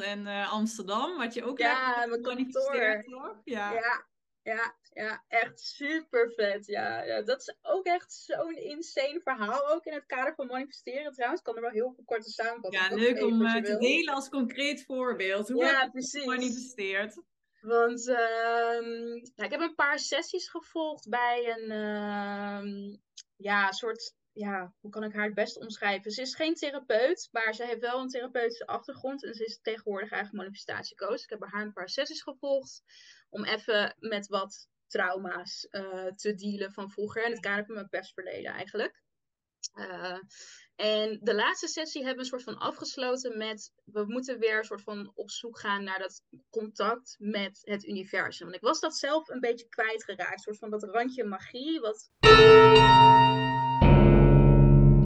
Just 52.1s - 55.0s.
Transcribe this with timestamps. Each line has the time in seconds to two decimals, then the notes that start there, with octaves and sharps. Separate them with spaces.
52.23 C3 A4 A#5
52.75 A#5
53.81 F#1 C#2 D3